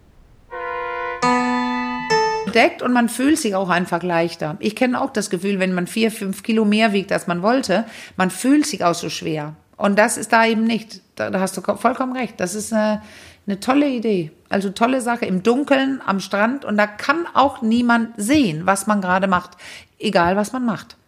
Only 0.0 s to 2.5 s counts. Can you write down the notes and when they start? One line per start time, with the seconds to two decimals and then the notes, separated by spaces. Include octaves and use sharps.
0.51 F4 A#4 B4
1.23 B3 A5 B5
2.10 A4 D#5 A5